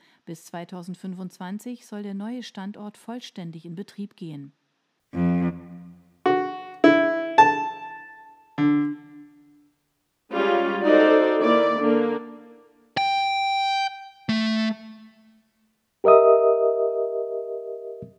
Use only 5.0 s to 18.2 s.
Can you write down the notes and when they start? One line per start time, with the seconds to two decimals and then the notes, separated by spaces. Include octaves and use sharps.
5.14 F2
6.26 F#4
6.84 E4
7.38 A5
8.58 D3
10.31 G3 G#3 C#4 F4
10.84 D#4 F#4 A4 C5 D5
11.41 D#3 A#3 E4 D5
11.80 D3 A#3 D4
12.97 G5
14.29 A3
16.04 G4 A#4 D#5 E5 D#6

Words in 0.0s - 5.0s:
Bis 2025 soll der neue Standort vollständig in Betrieb gehen.